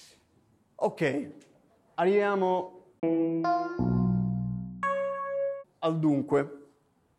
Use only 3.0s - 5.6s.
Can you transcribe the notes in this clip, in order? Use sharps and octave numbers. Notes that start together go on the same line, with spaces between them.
E3
F4
B1
C#5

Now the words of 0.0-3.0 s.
Ok, arriviamo